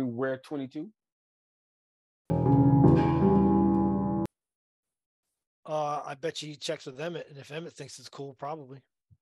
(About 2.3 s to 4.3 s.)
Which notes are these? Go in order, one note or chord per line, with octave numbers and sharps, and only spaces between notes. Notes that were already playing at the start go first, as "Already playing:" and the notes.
Already playing: E1
C#3
E2
G3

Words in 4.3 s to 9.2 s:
Uh, I bet you he checks with Emmitt, and if Emmitt thinks it's cool, probably.